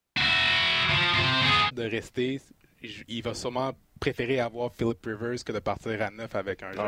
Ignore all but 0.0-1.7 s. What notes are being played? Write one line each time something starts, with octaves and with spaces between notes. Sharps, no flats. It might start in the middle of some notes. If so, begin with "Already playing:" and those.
E4 F#4
F3
C3 C5
B3 G#4